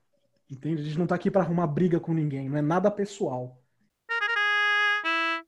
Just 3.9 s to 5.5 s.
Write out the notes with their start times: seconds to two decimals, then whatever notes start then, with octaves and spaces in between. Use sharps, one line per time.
4.10 A#4
4.21 G#4
4.28 A#4
4.36 G#4
5.04 E4